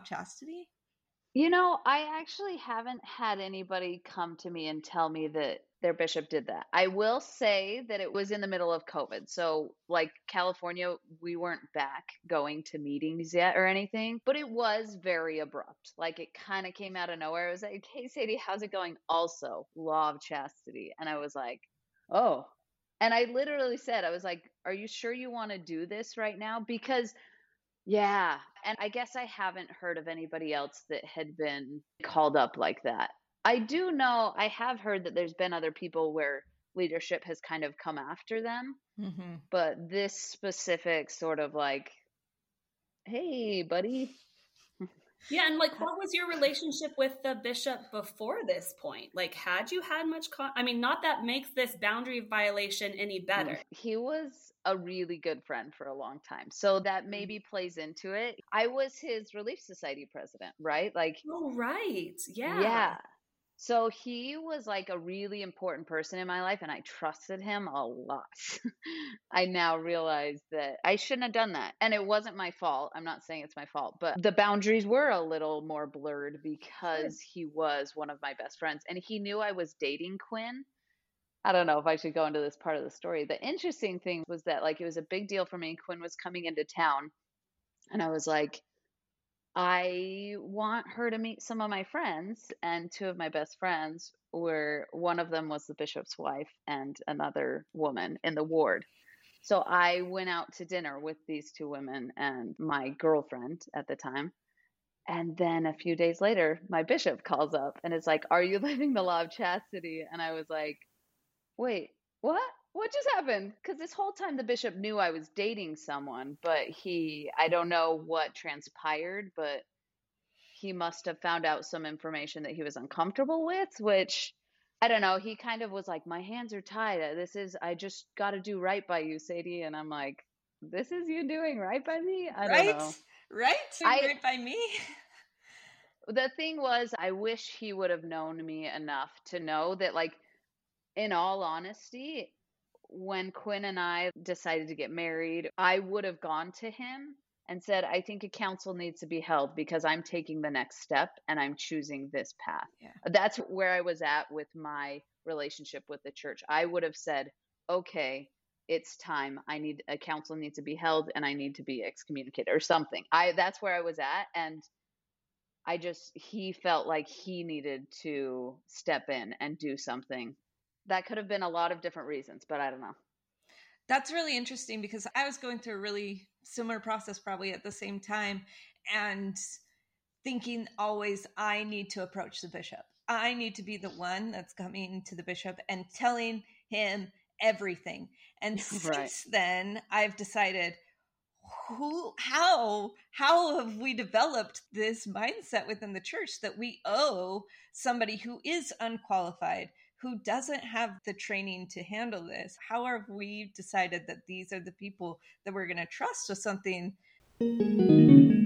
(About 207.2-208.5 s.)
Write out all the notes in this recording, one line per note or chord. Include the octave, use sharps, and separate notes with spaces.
A#3 A#4
G#3 G#4
F#3 F#4
D#3 D#4
A#3
C#3 C#4
A#3
G#3